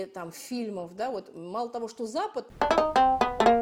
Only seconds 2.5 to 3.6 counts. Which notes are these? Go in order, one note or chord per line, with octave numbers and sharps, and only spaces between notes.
D4
E4
D#4
C4
B3
A3
A#3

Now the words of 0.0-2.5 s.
там фильмов, да, вот мало того, что Запад